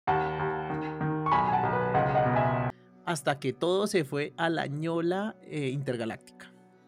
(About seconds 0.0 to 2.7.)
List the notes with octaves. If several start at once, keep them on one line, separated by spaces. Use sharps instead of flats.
D#2 F#5 A5
D#2
D#3
D#3
C#6
B1 G#5 B5
G#5
F#5 A5
B1
B4
C#2 D#5 F#5
D#5 F#5
B2
E5 G#5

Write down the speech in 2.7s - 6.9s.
hasta que todo se fue a la ñola eh, intergaláctica.